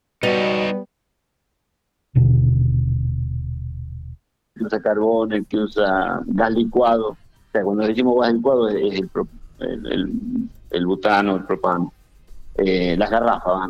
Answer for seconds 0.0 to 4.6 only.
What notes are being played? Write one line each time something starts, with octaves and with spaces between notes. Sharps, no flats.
B2 G3 B3 D#4 C#5
D#1 B2 D3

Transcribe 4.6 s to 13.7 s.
que usa carbón, el que usa gas licuado, o sea, cuando decimos gas licuado es el, el, butano, el propano, eh, las garrafas,